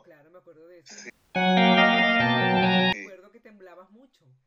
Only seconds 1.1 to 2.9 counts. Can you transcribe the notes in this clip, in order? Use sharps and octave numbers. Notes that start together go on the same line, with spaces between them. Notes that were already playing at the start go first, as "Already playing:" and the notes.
F#3 F#5 G#5
A#3 F5 G5
A#3 D#5 F5
A#3 D#5 F5
B2 G5 A5
F#3
A5
F#3 G#5 A#5